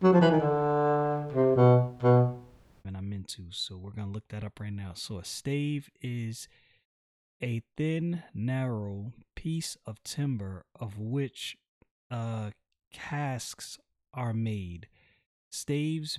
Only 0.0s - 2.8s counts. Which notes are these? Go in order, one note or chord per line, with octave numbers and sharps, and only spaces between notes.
F#3
F3
E3
D#3
D3
C3
B2
B2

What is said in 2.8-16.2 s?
and I meant to. So we're to look that up right now. So a stave is a thin, narrow piece of timber of which uh, casks are made. Staves